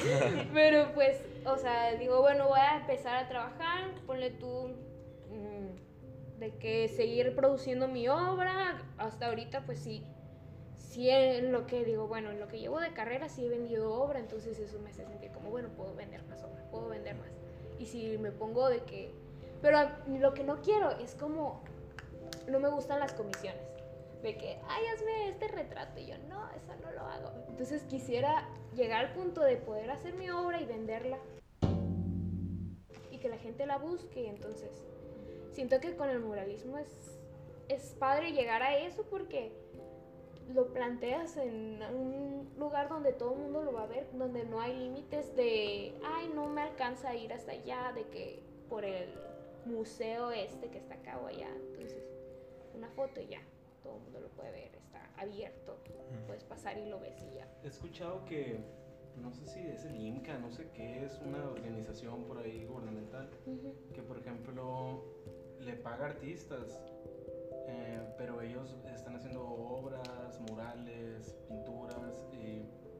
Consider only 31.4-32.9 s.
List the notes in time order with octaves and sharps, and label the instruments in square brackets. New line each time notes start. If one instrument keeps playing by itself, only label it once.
[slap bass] A1 F#2 F3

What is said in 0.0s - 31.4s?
Pero pues, o sea, digo, bueno, voy a empezar a trabajar, ponle tú mm, de que seguir produciendo mi obra. Hasta ahorita, pues sí, sí en lo que digo, bueno, en lo que llevo de carrera sí he vendido obra, entonces eso me hace sentir como, bueno, puedo vender más obra, puedo vender más. Y si me pongo de que... Pero lo que no quiero es como, no me gustan las comisiones. De que, ay, hazme este retrato. Y yo, no, eso no lo hago. Entonces quisiera llegar al punto de poder hacer mi obra y venderla